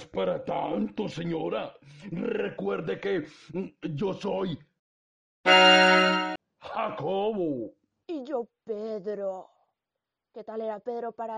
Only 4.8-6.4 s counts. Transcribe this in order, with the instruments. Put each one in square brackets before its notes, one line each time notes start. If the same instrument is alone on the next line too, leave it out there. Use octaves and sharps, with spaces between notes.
[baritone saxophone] F#3 [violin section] D#4 F6